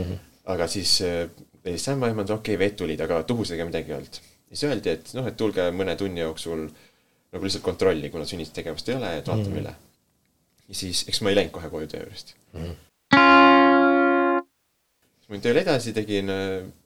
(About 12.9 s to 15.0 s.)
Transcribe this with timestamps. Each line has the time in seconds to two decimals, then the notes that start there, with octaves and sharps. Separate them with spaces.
13.13 C#4 F4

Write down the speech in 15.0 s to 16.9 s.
siis ma olin tööl edasi, tegin, äh,